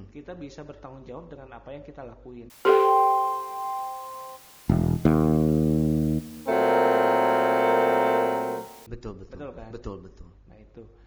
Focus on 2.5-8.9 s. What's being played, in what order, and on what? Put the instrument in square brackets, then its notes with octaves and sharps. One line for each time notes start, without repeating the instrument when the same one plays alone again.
[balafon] G4 A4 [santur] C5 G5
[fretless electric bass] E1
D#2
[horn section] A#2 F#3 A3 C4 A#4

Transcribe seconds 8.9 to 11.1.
betul betul Betul kan? betul betul Nah itu.